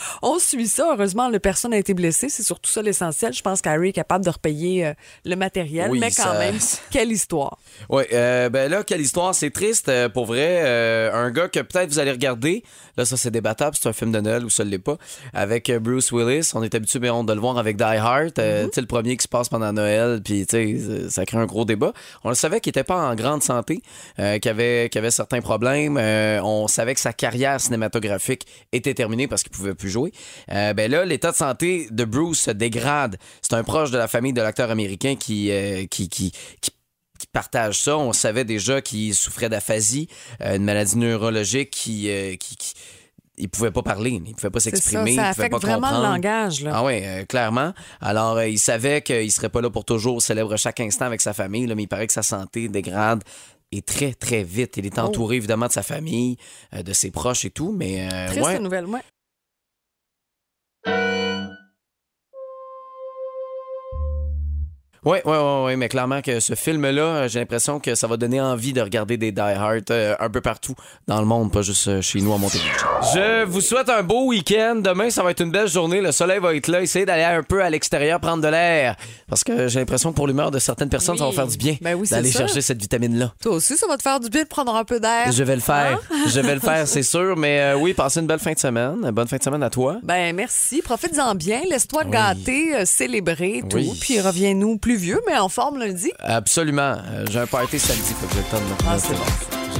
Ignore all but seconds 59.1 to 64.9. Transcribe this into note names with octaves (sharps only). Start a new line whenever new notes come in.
G2 A#4 B4 E5 F#5 F#6
C5
D2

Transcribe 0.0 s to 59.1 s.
on suit ça. Heureusement, le personne n'a été blessé. C'est surtout ça l'essentiel. Je pense qu'Harry est capable de repayer euh, le matériel, Oui, mais quand ça- même, quelle histoire. Oui, euh, ben là, quelle histoire, c'est triste euh, pour vrai. Euh, un gars que peut-être vous allez regarder, là, ça c'est débattable, c'est un film de Noël ou ça ne l'est pas, avec Bruce Willis. On est habitué ben, de le voir avec Die Hard, tu sais, le premier qui se passe pendant Noël, puis tu sais, ça crée un gros débat. On le savait qu'il était pas en grande santé, qu'il avait, avait certains problèmes. On savait que sa carrière cinématographique était terminée parce qu'il pouvait plus jouer. Ben là, l'état de santé de Bruce se dégrade. C'est un proche de la famille de l'acteur américain qui, euh, qui, qui, qui qui partage ça. On savait déjà qu'il souffrait d'aphasie, euh, une maladie neurologique qui, euh, qui, qui- il pouvait pas parler, il pouvait pas s'exprimer, ça il pouvait affecte pas vraiment comprendre. le langage. Là. Ah oui, clairement. Alors, euh, il savait qu'il serait pas là pour toujours, célèbre chaque instant avec sa famille, là, mais il paraît que sa santé dégrade et très, très vite. Il est entouré, évidemment, de sa famille, euh, de ses proches et tout, mais... euh, Triste ouais. nouvelle, ouais.